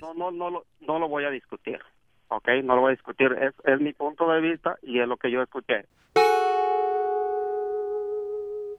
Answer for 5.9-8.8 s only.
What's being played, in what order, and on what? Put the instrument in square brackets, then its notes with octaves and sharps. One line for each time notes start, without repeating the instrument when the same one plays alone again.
[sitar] F#4 [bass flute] G#4 [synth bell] A4 G#5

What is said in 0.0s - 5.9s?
No, no, no, lo- no lo voy a discutir. Ok, no lo voy a discutir. Es, es mi punto de vista y es lo que yo escuché.